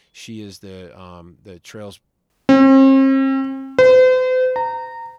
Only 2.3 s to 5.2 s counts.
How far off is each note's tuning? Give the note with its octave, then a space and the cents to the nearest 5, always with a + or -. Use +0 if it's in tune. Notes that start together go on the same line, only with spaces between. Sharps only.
C4 +45
C5 -40
A#5 -20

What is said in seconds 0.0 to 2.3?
she is the um, the trails